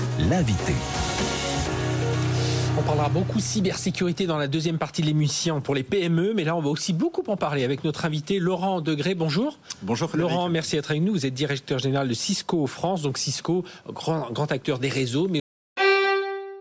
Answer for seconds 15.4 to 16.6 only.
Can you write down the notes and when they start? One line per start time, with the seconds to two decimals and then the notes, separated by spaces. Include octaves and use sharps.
15.77 G4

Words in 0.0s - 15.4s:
l'invité. On parlera beaucoup cybersécurité dans la deuxième partie de l'émission pour les PME, mais là on va aussi beaucoup en parler avec notre invité Laurent Degré. Bonjour. Bonjour Frédéric. Laurent, merci d'être avec nous. Vous êtes directeur général de Cisco France, donc Cisco, grand, grand acteur des réseaux, mais